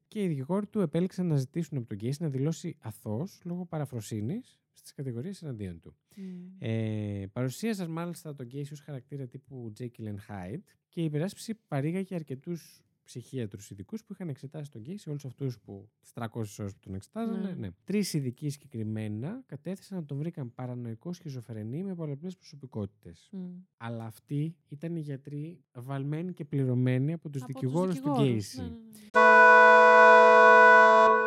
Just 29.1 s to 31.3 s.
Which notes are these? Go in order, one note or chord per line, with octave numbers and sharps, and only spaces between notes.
A3 B4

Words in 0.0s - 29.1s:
Και οι δικηγόροι του επέλεξαν να ζητήσουν από τον Γκέισι να δηλώσει αθώος λόγω παραφροσύνης στις κατηγορίες εναντίον του. Ε, παρουσίαζαν μάλιστα τον Γκέισι ως χαρακτήρα τύπου Jekyll and Hyde και η υπεράσπιση παρήγαγε αρκετούς ψυχίατρους ειδικούς που είχαν εξετάσει τον Γκέισι, όλους αυτούς που τις 300 ώρες που τον εξετάζανε. Ναι. Ναι. Τρεις ειδικοί συγκεκριμένα κατέθεσαν να τον βρήκαν παρανοϊκό σχιζοφρενή με πολλαπλές προσωπικότητες. Αλλά αυτοί ήταν οι γιατροί βαλμένοι και πληρωμένοι από τους δικηγόρους του Γκέισι. Ναι, ναι, ναι.